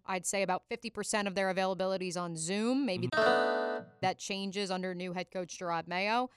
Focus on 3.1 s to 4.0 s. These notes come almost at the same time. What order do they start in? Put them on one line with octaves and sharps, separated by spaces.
D#4 A3 D4 B3